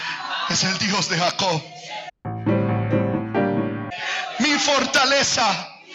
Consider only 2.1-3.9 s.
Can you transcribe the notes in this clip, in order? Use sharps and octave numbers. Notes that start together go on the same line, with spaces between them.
A1
A2 G3 C4
A1
A2 G3 C4
A2
G3 A#3 D4 G4
A2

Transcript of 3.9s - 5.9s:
Mi fortaleza,